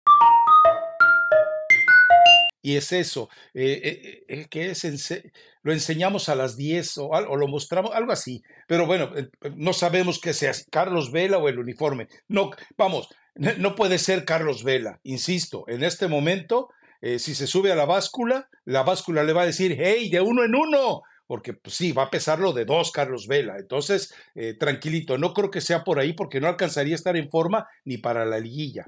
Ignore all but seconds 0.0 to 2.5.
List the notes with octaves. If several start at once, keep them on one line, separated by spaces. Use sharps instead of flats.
D6
A#5
D#6
E5
F6
D#5
C7
F#6
F5
F7